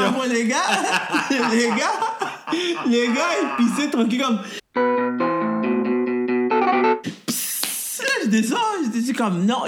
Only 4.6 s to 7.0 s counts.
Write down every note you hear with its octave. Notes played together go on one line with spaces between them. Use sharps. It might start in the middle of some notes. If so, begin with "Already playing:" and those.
B2 B4
B2
E3 C5
A2
B2
B2
B2
B2
B2 A4
G4
F#4
B2 G4
A4